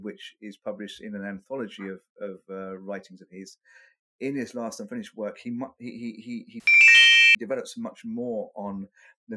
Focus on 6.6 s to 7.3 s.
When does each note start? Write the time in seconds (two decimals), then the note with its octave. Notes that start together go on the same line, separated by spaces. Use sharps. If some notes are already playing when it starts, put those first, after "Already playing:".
6.67 D7
6.74 C#7
6.81 E7
6.88 A#6
6.95 G7